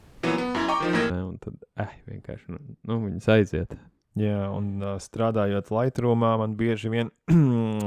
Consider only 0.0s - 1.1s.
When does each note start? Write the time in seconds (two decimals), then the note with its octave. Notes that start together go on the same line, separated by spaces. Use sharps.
0.23 A#2 E3 F#3 B3
0.38 B3
0.55 F#2 E4
0.68 D#5 G5 A#5 C#6 D6
0.80 D#3 F3 D#4
0.93 A1 A2 A#3 G#6 A#6